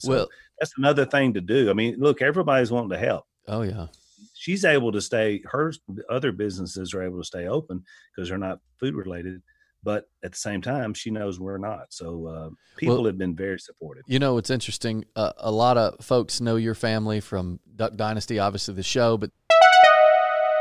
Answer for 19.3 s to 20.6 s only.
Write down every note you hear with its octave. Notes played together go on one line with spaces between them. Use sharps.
E5
F#5
F#5
D#5